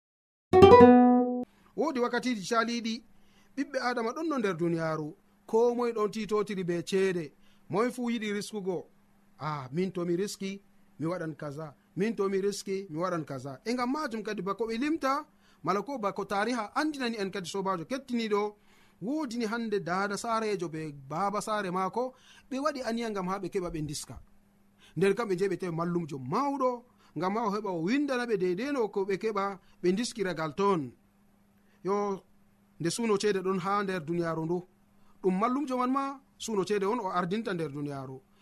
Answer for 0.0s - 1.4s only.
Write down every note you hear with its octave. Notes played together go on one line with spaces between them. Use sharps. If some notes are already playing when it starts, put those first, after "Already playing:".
F#4
G4
B4
B3